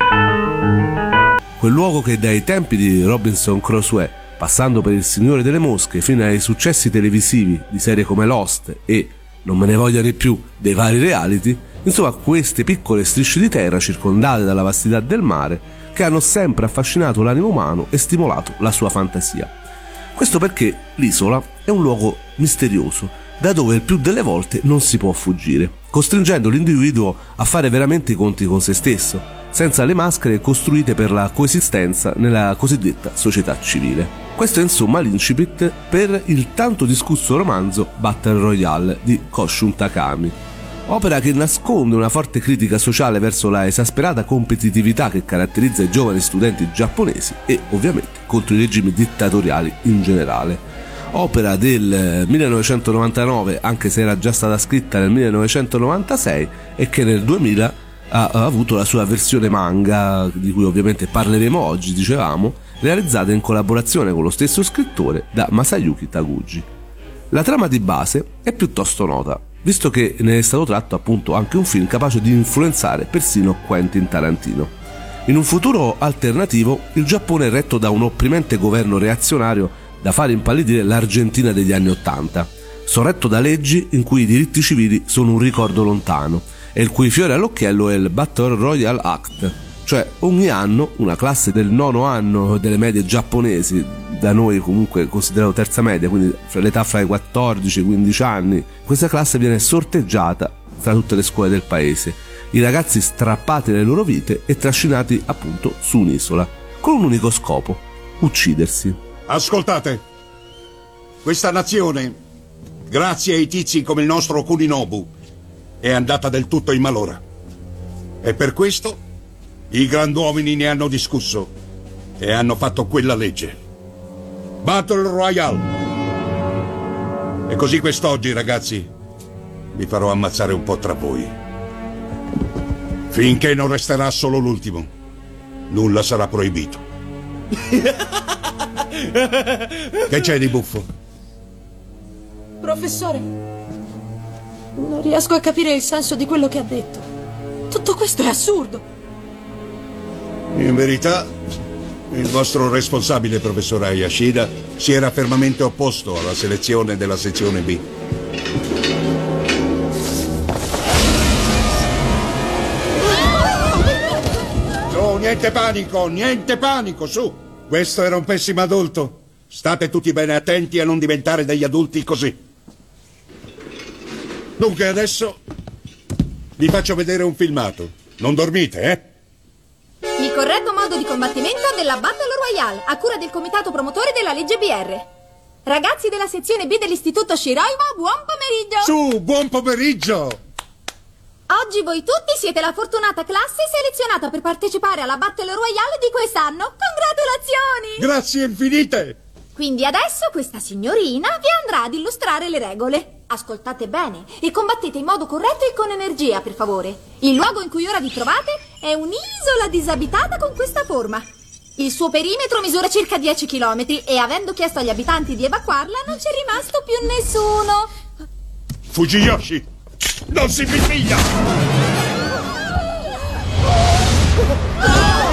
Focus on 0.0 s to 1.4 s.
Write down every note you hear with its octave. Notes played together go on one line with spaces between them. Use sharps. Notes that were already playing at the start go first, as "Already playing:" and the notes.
B4
G#2 A4
G#3
D#3
G#2
D#3
G#3
A2 B4